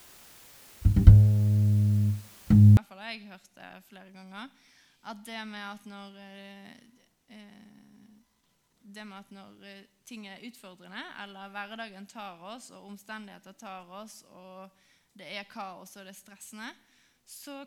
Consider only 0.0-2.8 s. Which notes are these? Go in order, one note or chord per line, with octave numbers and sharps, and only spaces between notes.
G#2
G2
G#2
G#2